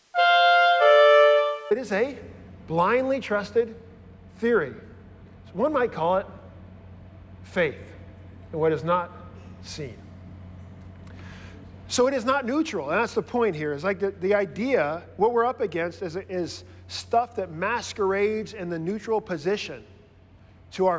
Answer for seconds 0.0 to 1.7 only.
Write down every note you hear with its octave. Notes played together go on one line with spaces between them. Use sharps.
C5 F5
A4 D5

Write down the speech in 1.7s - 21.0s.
it is a blindly trusted theory. So one might call it faith in what is not seen. So it is not neutral, and that's the point here. Is like the, the idea, what we're up against is, is stuff that masquerades in the neutral position to our